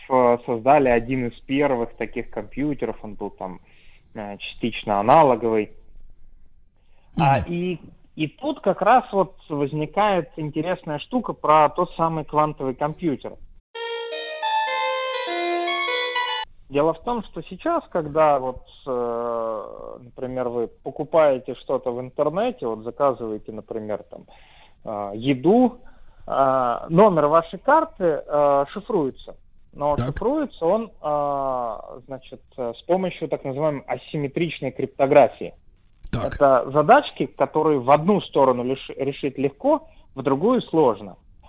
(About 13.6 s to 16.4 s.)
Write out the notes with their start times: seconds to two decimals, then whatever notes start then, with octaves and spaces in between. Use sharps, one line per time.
13.75 A#4
14.12 D#5
14.43 A5
14.67 C5
15.13 B4
15.27 F4
15.67 C#6
15.88 B4
16.15 B5
16.28 A5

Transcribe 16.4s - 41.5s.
Дело в том, что сейчас, когда вот, э, например, вы покупаете что-то в интернете, вот заказываете, например, там э, еду, э, номер вашей карты э, шифруется. Но шифруется он, э, значит, э, с помощью так называемой асимметричной криптографии. Это задачки, которые в одну сторону решить легко, в другую сложно.